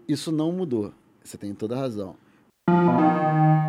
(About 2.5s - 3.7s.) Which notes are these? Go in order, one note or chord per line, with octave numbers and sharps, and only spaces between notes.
F3
F3
B2
D#3